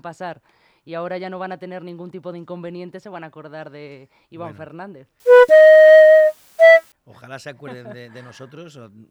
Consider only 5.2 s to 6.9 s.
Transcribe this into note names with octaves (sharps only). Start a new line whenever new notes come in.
B4
D#5
E5